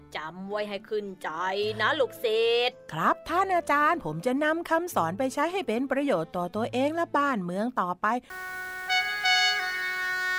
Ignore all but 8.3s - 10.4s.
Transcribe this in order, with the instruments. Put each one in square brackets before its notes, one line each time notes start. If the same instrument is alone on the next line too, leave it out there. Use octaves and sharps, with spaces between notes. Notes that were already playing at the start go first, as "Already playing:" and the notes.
Already playing: [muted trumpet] F#4
[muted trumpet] G#4 [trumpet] F#5
[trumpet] F#5
[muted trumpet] F#4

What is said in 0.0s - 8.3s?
จำไว้ให้ขึ้นใจนะลูกศิษย์ครับท่านอาจารย์ผมจะนำคำสอนไปใช้ให้เป็นประโยชน์ต่อตัวเองและบ้านเมืองต่อไป